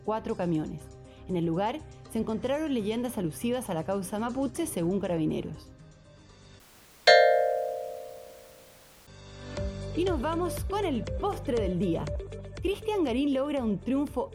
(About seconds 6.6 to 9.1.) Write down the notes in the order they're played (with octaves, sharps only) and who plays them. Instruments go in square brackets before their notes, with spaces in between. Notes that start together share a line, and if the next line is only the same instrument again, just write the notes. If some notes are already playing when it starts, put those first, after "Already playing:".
[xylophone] A#4 C5 D5 D#5 F5